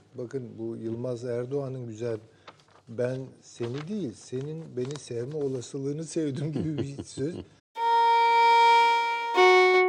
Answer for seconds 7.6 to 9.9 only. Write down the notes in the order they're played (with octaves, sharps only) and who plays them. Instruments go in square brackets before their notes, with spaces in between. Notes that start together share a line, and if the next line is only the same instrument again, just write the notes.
[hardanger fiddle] A#4
F#4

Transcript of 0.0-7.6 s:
bakın bu Yılmaz Erdoğan'ın güzel ben seni değil senin beni sevme olasılığını sevdim gibi bir söz.